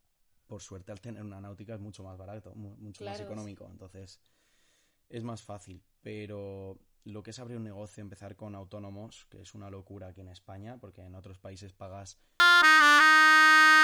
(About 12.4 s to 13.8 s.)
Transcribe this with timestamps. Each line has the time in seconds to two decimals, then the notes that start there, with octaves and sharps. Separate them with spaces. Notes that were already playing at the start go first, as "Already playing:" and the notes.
Already playing: F4
12.63 D#4
12.81 D4
13.00 D#4